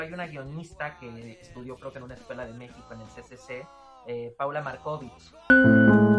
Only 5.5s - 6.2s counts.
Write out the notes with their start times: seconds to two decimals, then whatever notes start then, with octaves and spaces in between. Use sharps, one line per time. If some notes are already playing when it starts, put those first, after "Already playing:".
Already playing: C4 F#6
5.64 A2
5.88 G#3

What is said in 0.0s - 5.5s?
hay una guionista que estudió creo que en una escuela de México, en el CCC, eh, Paula Markovich.